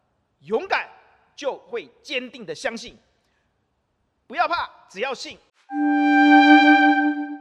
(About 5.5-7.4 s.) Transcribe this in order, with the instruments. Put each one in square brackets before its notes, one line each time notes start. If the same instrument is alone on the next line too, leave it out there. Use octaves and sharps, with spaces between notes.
[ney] D4 [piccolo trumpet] G5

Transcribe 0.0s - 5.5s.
勇敢就会坚定的相信。不要怕，只要信。